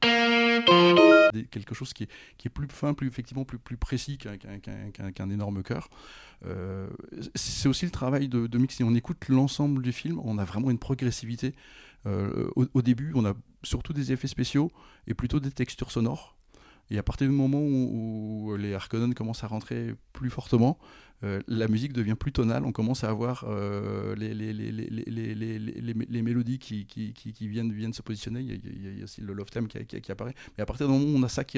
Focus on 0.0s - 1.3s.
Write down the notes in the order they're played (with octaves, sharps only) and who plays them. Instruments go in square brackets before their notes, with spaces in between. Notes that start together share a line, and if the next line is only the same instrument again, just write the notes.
[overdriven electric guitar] A#3
[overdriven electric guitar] F3 C5 [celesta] F4 C6
[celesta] E4 G#4 [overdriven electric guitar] D#5
[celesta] F6